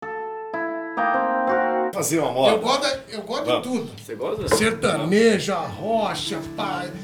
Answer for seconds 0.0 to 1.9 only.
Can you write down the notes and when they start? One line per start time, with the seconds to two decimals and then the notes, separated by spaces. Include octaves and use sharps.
0.02 A4
0.53 E4
0.97 A#3 D#4 G5 A#5
1.14 C4
1.47 C4 F#4 A#4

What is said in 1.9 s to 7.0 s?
fazer uma moda. Eu gosto, eu gosto de tudo. Você gosta? Sertaneja, rocha, pá,